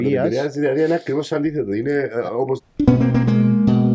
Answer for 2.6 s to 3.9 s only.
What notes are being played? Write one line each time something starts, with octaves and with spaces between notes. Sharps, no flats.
D4
B2 B3 C#4
A#3 C4
A#3 C4
G#3 A#3
B2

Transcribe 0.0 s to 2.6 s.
ψυχολογίας. επηρεάζει, δηλαδή είναι ακριβώς αντίθετο. Είναι όπως